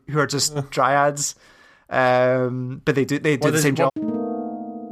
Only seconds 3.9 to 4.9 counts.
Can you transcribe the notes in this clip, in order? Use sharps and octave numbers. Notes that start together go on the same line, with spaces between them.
D#4
A3
A#3
B3